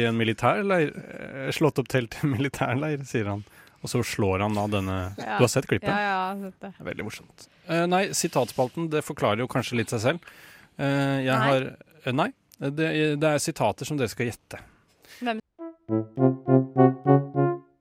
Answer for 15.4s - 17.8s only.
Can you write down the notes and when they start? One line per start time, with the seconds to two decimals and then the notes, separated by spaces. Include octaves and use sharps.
15.60 E4
15.90 A2 E4
16.18 C3 F4
16.47 C3 F4
16.77 C3 F#4
17.06 C#3 F#4
17.35 C#3 F4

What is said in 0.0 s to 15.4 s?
i en militærleir. eh, Slått opp telt i en militærleir, sier han. Og så slår han av denne Ja. Du har sett klippet? Ja, ja, sett det. Det er Veldig morsomt. Uh, nei, sitatspalten det forklarer jo kanskje litt seg selv. Uh, jeg Nei. har uh, Nei. Det, det er sitater som dere skal gjette. Hvem